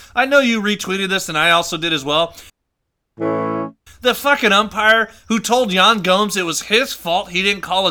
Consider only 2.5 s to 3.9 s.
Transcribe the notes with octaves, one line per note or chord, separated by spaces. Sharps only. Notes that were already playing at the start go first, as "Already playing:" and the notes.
A2 E3 A3 C#4 E4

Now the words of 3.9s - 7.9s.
The fucking umpire who told Yan Gomes it was his fault he didn't call a